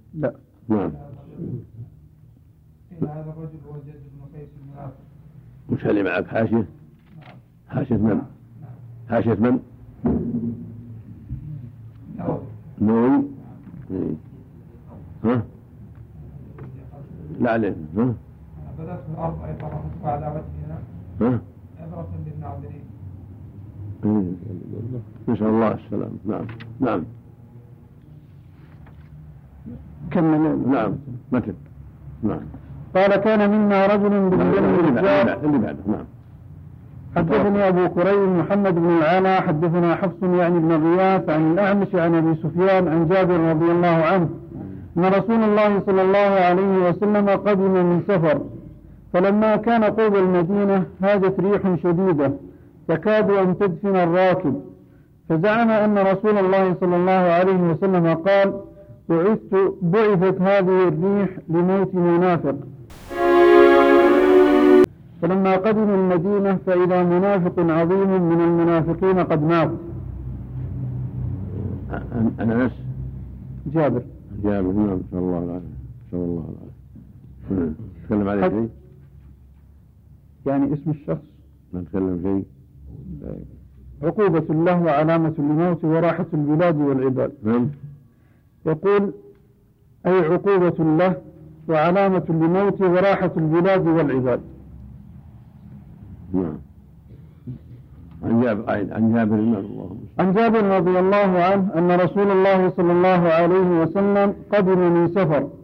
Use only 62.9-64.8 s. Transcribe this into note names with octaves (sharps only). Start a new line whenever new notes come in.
C#4 F4 G#4 C#5
B3 D4 F#4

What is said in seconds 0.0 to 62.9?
لا. نعم. هذا الرجل هو زيد بن قيس المنافق. وش اللي معك؟ حاشية؟ حاشية من؟ نعم حاشية من؟ نعم نووي. ها؟ لا عليه. ها؟ بدأت في الأرض فرحت على وجهنا ها؟ عبرة للناظرين. نسأل الله السلام. نعم. نعم. كمل نعم. متن. نعم. قال كان منا رجل اللي النجار بعده اللي بعده. نعم. حدثني أبو كريم محمد بن العلا حدثنا حفص يعني بن غياث عن الأعمش عن أبي سفيان عن جابر رضي الله عنه. أن رسول الله صلى الله عليه وسلم قدم من سفر فلما كان قرب المدينة هاجت ريح شديدة تكاد أن تدفن الراكب. فزعم أن رسول الله صلى الله عليه وسلم قال بعثت بعثت هذه الريح لموت منافق.